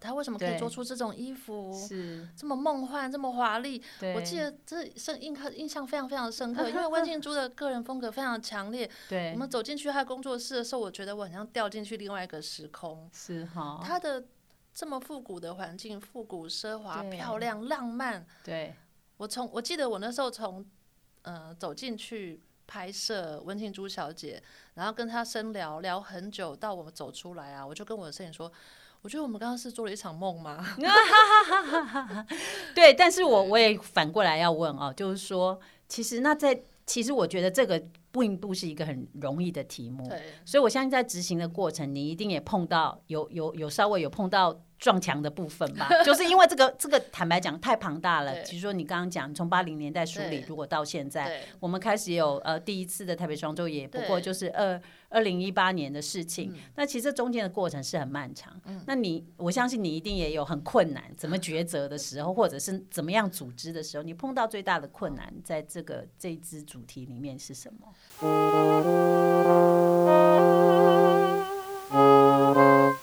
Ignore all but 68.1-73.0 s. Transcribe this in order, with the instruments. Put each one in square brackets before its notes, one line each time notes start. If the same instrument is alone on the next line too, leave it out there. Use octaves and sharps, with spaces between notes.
[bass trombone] D#3 [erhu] G#4
[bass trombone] D#3
[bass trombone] F3 [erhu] G4
[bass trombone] F3
[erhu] D#4
G4
[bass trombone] C#3 [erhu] G#4
[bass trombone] C#3 [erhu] C5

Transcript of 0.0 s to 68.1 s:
她为什么可以做出这种衣服？是这么梦幻，这么华丽？我记得这深印刻印象非常非常深刻，因为温庆珠的个人风格非常强烈。对，我们走进去她工作室的时候，我觉得我好像掉进去另外一个时空。是哈，她的这么复古的环境，复古、奢华、漂亮、浪漫。对，我从我记得我那时候从呃走进去。拍摄温庆珠小姐，然后跟她深聊聊很久，到我们走出来啊，我就跟我的摄影说，我觉得我们刚刚是做了一场梦吗？对，但是我我也反过来要问啊，就是说，其实那在其实我觉得这个并不是一个很容易的题目，对，所以我相信在执行的过程，你一定也碰到有有有稍微有碰到。撞墙的部分吧， 就是因为这个这个坦白讲太庞大了。其实说你刚刚讲从八零年代梳理，如果到现在，我们开始有呃第一次的台北双周也不过就是二二零一八年的事情。那其实中间的过程是很漫长。那你我相信你一定也有很困难，怎么抉择的时候，或者是怎么样组织的时候，你碰到最大的困难，在这个这一支主题里面是什么？